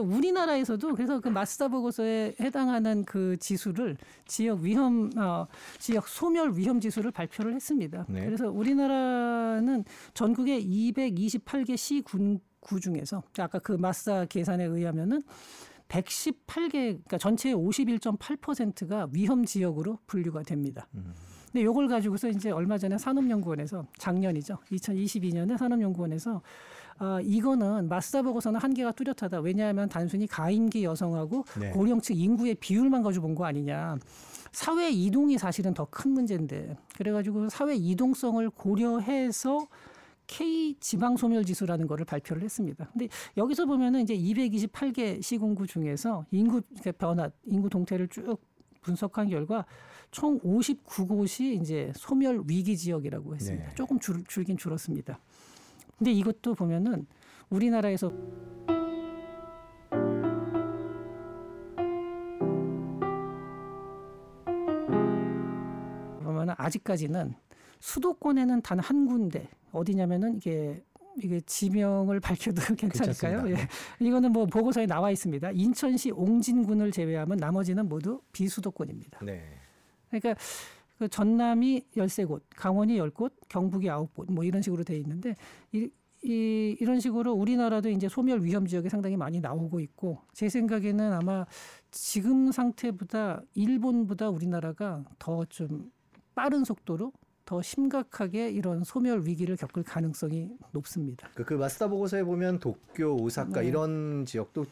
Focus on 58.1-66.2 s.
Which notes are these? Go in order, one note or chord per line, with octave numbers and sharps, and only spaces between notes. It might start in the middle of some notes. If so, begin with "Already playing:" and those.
Already playing: A#2 F#3
E4
A#2 G3 D4
E4
E4
F4
C3 E3 G3
G4
F4
D#4
C3 F3 G#3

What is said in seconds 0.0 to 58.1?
우리나라에서도 그래서 그 마스다 보고서에 해당하는 그 지수를 지역 위험 어, 지역 소멸 위험 지수를 발표를 했습니다. 네. 그래서 우리나라는 전국의 228개 시군 구 중에서 아까 그 마스다 계산에 의하면은 118개, 그러니까 전체의 51.8%가 위험 지역으로 분류가 됩니다. 근데 요걸 가지고서 이제 얼마 전에 산업연구원에서 작년이죠. 2022년에 산업연구원에서 아, 이거는 마스다 보고서는 한계가 뚜렷하다. 왜냐하면 단순히 가임기 여성하고 네. 고령층 인구의 비율만 가지고 본거 아니냐. 사회 이동이 사실은 더큰 문제인데 그래가지고 사회 이동성을 고려해서 K 지방 소멸 지수라는 거를 발표를 했습니다. 근데 여기서 보면은 이제 228개 시군구 중에서 인구 그러니까 변화, 인구 동태를 쭉 분석한 결과 총 59곳이 이제 소멸 위기 지역이라고 했습니다. 네. 조금 줄, 줄긴 줄었습니다. 근데 이것도 보면은 우리나라에서